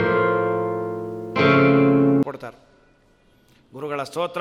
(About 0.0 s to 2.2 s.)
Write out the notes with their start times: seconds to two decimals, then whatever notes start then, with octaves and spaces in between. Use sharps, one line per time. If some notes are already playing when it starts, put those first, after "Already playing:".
Already playing: A2 F3 A#3 F4 C5
1.36 C#3 F3 A3 C4